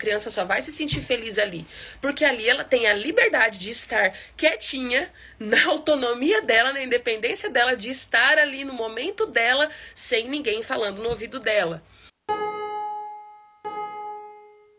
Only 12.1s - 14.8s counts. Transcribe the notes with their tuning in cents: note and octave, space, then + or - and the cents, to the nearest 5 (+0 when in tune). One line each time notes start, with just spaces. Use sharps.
G#4 +20
G#4 +15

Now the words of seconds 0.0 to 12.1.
criança só vai se sentir feliz ali, porque ali ela tem a liberdade de estar quietinha, na autonomia dela, na independência dela, de estar ali no momento dela, sem ninguém falando no ouvido dela.